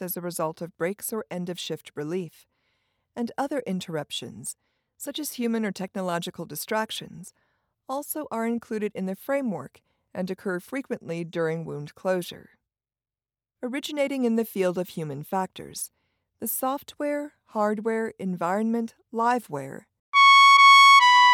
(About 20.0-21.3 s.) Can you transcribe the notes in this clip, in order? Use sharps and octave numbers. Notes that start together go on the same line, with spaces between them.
C#6
C#6
B5